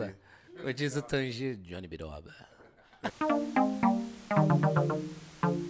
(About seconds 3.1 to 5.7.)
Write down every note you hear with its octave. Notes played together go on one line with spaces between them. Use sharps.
D#4
A#3 D4
G#3 C4
G3 A#3
G#3
D#3 G3
D3 F3
D#3 G3
D3 F3
D#3
D3 F3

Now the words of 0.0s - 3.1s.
Biroba. Como diz o Tangi, Johnny Biroba.